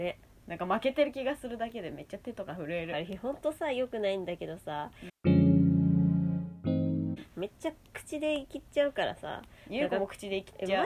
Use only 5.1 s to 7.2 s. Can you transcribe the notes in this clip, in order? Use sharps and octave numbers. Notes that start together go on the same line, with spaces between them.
F#2 D3 F3 G#3 C#4
G2 E3 A3 C4 D#4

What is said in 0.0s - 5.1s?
ねなんか負けてる気がするだけでめっちゃ手とか震えあるれほんとさよくないんだけどさ、